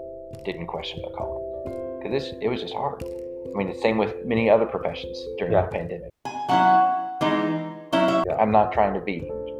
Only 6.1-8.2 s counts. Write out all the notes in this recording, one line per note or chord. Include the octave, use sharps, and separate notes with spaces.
G#5
F#3 C#4 E4 F#5
E3 G#3 D#4
F#3 C#4 E4 E5
E5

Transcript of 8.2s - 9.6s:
yeah. I'm not trying to be